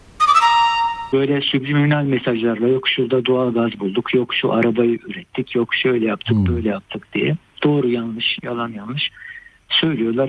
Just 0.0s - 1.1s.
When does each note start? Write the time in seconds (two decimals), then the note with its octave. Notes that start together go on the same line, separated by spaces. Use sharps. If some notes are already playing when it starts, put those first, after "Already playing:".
0.20 D#6
0.27 D6
0.34 E6
0.41 A#5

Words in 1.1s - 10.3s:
böyle subliminal mesajlarla yok şurada doğal gaz bulduk, yok şu arabayı ürettik, yok şöyle yaptık, Hı. böyle yaptık diye doğru yanlış, yalan yanlış söylüyorlar,